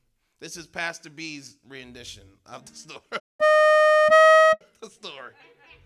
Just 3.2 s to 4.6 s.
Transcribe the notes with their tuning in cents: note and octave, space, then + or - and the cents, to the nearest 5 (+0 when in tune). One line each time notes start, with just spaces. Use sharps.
D#5 -25
D#5 +30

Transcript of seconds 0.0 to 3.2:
This is Pastor B's rendition of the story.